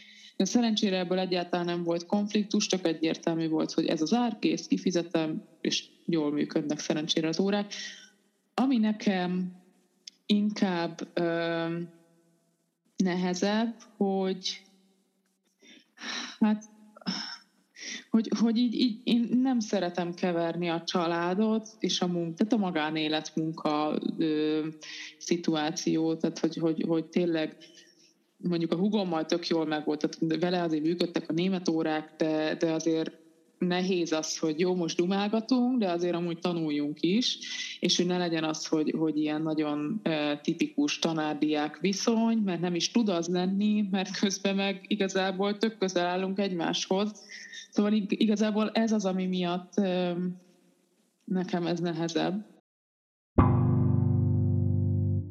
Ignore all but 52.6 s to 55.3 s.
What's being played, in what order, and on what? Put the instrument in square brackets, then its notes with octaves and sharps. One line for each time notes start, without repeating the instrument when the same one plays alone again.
[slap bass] G2 B2 D3 F3